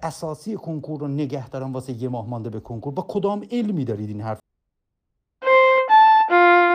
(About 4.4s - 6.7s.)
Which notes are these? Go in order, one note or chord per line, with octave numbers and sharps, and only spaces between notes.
C5
A5
F4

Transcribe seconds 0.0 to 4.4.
اساسی کنکور رو نگه دارن واسه یه ماه مانده به کنکور. با کدام علمی دارید این حرف